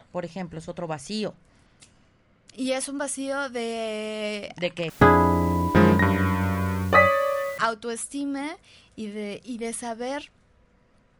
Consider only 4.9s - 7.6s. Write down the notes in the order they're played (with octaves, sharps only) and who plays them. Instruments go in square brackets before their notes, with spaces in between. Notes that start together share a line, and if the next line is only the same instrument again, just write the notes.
[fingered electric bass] F2 [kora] D4 E4 G#4 [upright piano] B5
[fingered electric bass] F#2 [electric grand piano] D#3 F3 G#3
[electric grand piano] G2 A#6
[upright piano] C#5 D#6 B6 [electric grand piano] D5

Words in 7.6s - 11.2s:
autoestima y de, y de saber